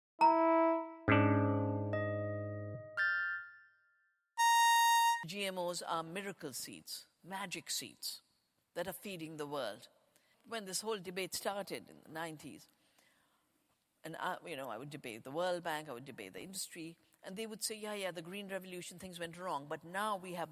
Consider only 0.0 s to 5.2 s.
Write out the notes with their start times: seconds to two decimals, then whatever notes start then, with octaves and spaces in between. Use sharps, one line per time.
0.21 E4 A#5
1.08 G#2 C#4 D4
1.93 D#5
2.97 F6 G6 A6
4.39 A#5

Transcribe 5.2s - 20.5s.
GMOs are miracle seeds, magic seeds that are feeding the world. When this whole debate started in the 90s, and I, you know, I would debate the World Bank, I would debate the industry, and they would say, yeah, yeah, the Green Revolution, things went wrong, but now we have